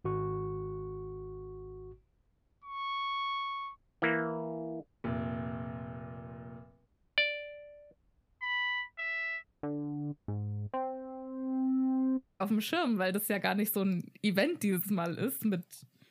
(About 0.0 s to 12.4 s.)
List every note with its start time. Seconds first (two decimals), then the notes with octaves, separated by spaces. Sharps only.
0.05 G#1 F#4 C#6
2.64 C#6
4.02 E3 A#3
5.04 F1 A#2
7.18 D5
8.42 B5
8.98 E5
9.63 D3
10.28 G#2
10.74 C4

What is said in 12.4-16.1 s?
auf dem Schirm, weil das ja gar nicht so ein Event dieses Mal ist mit